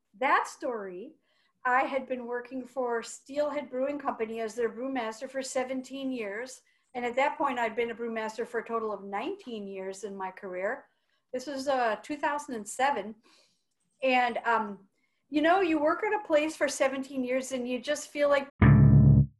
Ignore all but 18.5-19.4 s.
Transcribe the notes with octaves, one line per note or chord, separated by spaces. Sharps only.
C#2 A2 D3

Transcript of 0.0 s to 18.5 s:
that story, I had been working for Steelhead Brewing Company as their brewmaster for 17 years. And at that point, I'd been a brewmaster for a total of 19 years in my career. This was uh, 2007. And um, you know, you work at a place for 17 years and you just feel like